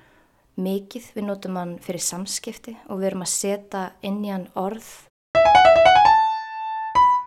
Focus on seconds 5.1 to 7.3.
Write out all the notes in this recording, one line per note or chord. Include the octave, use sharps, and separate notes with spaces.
E5
G#5
F#5
E5
E5
F#5
G#5
A5
B5